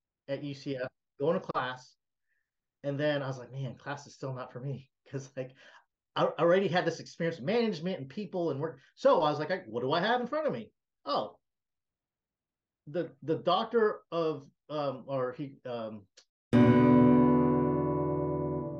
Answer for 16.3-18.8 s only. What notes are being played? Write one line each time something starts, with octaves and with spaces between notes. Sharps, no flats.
E2 B2 D3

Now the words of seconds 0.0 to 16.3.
at UCF, going to class. And then I was like, man, class is still not for me because like I already had this experience with management and people and work. So I was like, what do I have in front of me? Oh, the the doctor of um or he um